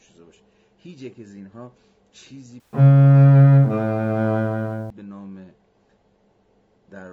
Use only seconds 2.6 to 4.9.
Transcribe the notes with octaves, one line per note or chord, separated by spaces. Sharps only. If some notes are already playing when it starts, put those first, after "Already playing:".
C#3
A2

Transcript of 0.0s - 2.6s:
چیزا باشه. هیچ یک از اینها چیزی